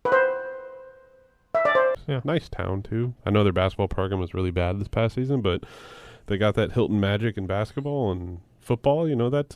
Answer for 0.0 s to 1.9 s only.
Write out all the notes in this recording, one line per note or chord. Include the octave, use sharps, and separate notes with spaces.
B4
C5
E5
D5
C5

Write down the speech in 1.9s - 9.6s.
Yeah. Nice town too. I know their basketball program was really bad this past season, but they got that Hilton magic in basketball and football. You know that's